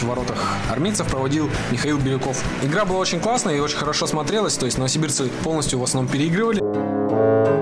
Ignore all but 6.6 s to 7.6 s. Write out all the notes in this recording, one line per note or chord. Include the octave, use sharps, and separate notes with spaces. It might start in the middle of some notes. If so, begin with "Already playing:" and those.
Already playing: E2 G#2
C#3 G#3
F#2 A2
D#3 G#3 D#4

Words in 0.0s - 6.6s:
в воротах армейцев проводил Михаил Бирюков. Игра была очень классная и очень хорошо смотрелась, то есть новосибирцы полностью в основном переигрывали